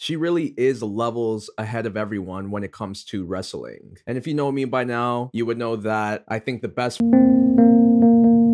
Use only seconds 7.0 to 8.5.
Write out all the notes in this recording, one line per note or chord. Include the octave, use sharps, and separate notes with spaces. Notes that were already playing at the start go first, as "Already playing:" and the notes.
Already playing: A#3
C4
A#3
A#3
A#3